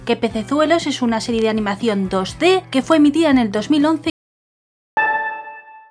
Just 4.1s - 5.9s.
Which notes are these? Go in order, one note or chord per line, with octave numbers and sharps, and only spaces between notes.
A5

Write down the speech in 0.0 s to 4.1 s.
que Pecezuelos es una serie de animación 2D que fue emitida en el 2011